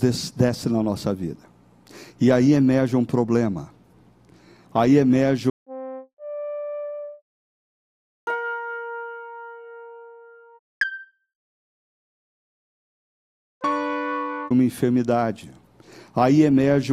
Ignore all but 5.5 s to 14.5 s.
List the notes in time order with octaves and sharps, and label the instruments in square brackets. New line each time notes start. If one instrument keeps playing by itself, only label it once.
[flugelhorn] C4
D5
[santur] A#4 F#5
[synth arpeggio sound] G6
[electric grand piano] D4 C#6 [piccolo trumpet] B4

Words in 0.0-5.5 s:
desce na nossa vida. E aí emerge um problema, aí emerge